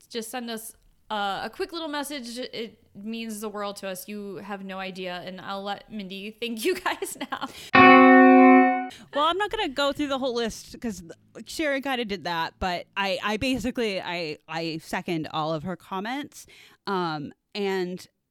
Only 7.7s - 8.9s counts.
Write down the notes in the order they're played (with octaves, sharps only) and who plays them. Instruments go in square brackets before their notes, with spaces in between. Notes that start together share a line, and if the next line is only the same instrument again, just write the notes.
[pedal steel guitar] C4 F#4 [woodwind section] F#5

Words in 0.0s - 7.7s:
just send us uh, a quick little message. It means the world to us. You have no idea, and I'll let Mindy thank you guys now.